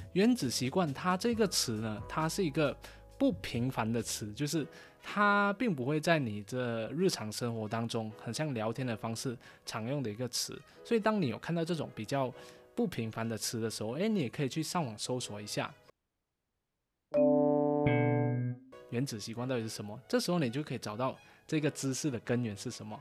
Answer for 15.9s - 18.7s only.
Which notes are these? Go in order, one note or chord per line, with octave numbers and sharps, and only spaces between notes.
D3 C4 D5
B2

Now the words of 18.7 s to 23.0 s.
原子习惯到底是什么。这时候你就可以找到这个知识的根源是什么。